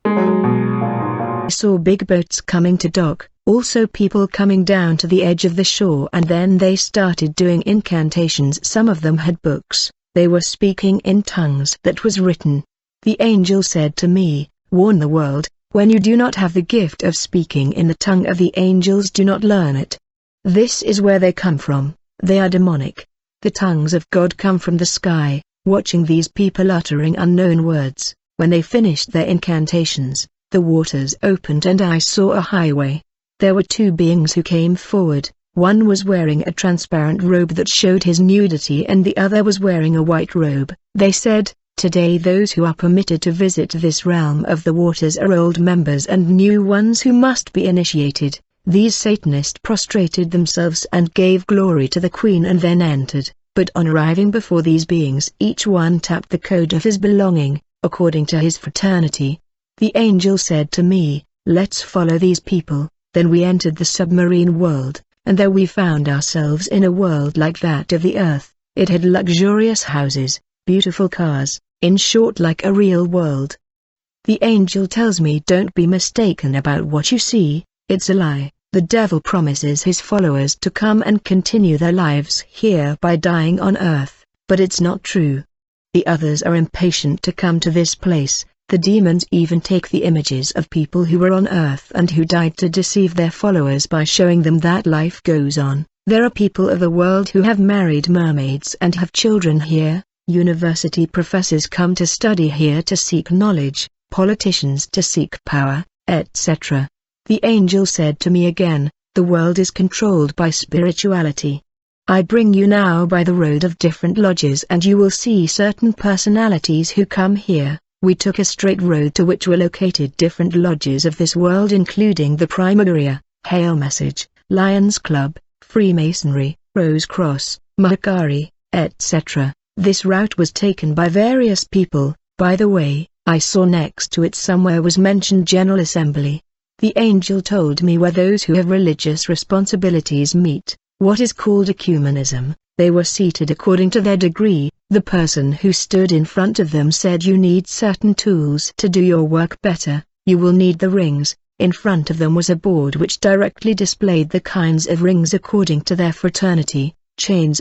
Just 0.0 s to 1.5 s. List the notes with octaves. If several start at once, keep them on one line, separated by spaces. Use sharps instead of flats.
G#3
F#3
G#3
B2
A#2
G#2
A#2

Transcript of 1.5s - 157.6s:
saw big boats coming to dock, also people coming down to the edge of the shore and then they started doing incantations. Some of them had books, they were speaking in tongues that was written. The angel said to me, warn the world, when you do not have the gift of speaking in the tongue of the angels do not learn it. This is where they come from, they are demonic. The tongues of God come from the sky, watching these people uttering unknown words. When they finished their incantations, the waters opened and I saw a highway. There were two beings who came forward, one was wearing a transparent robe that showed his nudity and the other was wearing a white robe. They said, Today those who are permitted to visit this realm of the waters are old members and new ones who must be initiated. These Satanists prostrated themselves and gave glory to the queen and then entered, but on arriving before these beings each one tapped the code of his belonging, according to his fraternity. The angel said to me, let's follow these people, then we entered the submarine world, and there we found ourselves in a world like that of the earth. It had luxurious houses, beautiful cars, in short like a real world. The angel tells me don't be mistaken about what you see, it's a lie. The devil promises his followers to come and continue their lives here by dying on earth, but it's not true. The others are impatient to come to this place, the demons even take the images of people who were on earth and who died to deceive their followers by showing them that life goes on. There are people of the world who have married mermaids and have children here, University professors come to study here to seek knowledge, politicians to seek power, etc. The angel said to me again, the world is controlled by spirituality. I bring you now by the road of different lodges and you will see certain personalities who come here. We took a straight road to which were located different lodges of this world including the Primaria, Hail Message, Lions Club, Freemasonry, Rose Cross, Mahikari, etc. This route was taken by various people, by the way, I saw next to it somewhere was mentioned General Assembly. The angel told me where those who have religious responsibilities meet, what is called ecumenism, they were seated according to their degree, the person who stood in front of them said you need certain tools to do your work better, you will need the rings, In front of them was a board which directly displayed the kinds of rings according to their fraternity, chains